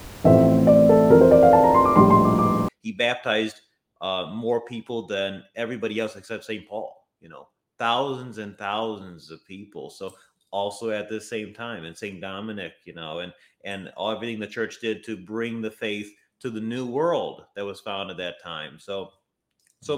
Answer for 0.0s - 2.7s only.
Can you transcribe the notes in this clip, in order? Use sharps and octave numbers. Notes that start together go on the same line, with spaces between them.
A1 A2 F3 A3 C4 E5
D5
A4
F2 E3 A3 A#4
C5
D5
F5
A5
A#5
C6
D6
A#1 A2 G3 C6
C6
D6
D6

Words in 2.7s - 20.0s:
he baptized uh, more people than everybody else except St. Paul, you know, thousands and thousands of people. So also at the same time, and St. Dominic, you know, and and everything the church did to bring the faith to the new world that was found at that time. So so